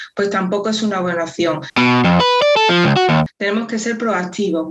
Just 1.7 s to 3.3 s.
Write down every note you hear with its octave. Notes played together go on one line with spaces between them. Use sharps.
B2
F2
B4
D5
A4
F3
C#2
F#4
D#2